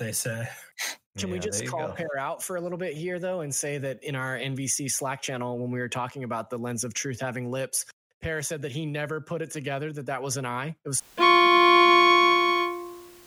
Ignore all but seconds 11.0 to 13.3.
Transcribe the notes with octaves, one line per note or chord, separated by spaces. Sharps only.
F4 C#6